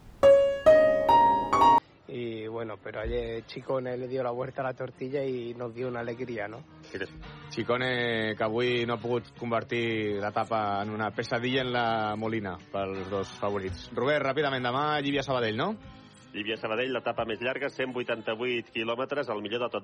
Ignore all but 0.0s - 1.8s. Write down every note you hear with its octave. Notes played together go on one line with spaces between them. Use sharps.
C#5
D#5
A#5
C#6
A#5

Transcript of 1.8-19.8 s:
y bueno, pero ayer Chicone le dio la vuelta a la tortilla y nos dio una alegría, ¿no? Chicone, que avui no ha pogut convertir l'etapa en una pesadilla en la Molina pels dos favorits. Robert, ràpidament, demà Llívia Sabadell, no? Llívia Sabadell, l'etapa més llarga, 188 quilòmetres. El millor de tot